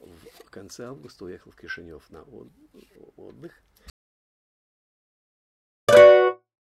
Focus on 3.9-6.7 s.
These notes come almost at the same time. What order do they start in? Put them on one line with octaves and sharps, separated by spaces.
D5 B4 F#4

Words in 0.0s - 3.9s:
в конце августа уехал в Кишинев на отдых.